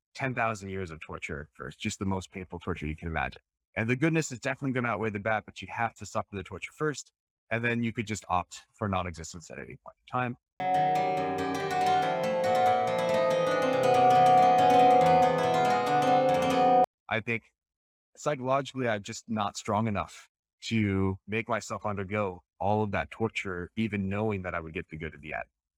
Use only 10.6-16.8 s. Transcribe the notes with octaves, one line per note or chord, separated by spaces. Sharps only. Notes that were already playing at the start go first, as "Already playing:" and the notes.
Already playing: C#3 F#3
D#3
G3
F#2
F#2 G4
G4
D#3
F#4
G3
F4
F3 E4
A3
A#2 F#4
F4
A#2 E4
F3
E4
A3
D#4
E3 D#4
G#3 D4
C4
C3
B3
C3 A#3
E3 B3
A#3
G#3 B3
B2 C#4
B3 C4
G#3
A#3
E2 B3
E2 B3
E4
B2
F4
G#3
F#4
D3 D4
C4
G3
F2
A#3
C4
F2 B3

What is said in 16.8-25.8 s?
I think psychologically, I'm just not strong enough to make myself undergo all of that torture, even knowing that I would get the good at the end.